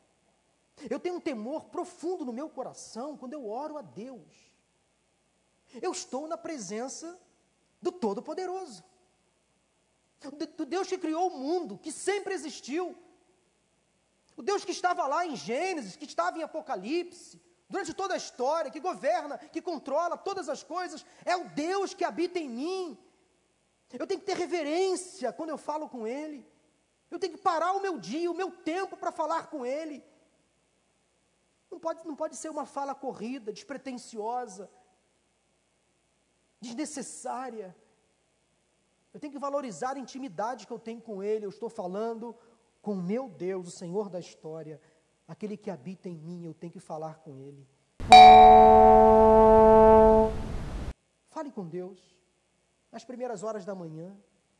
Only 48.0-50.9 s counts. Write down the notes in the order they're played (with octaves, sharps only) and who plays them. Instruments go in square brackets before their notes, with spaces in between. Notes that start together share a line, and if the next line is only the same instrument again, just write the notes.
[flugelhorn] A3 [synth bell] F#5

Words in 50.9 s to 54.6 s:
Fale com Deus nas primeiras horas da manhã.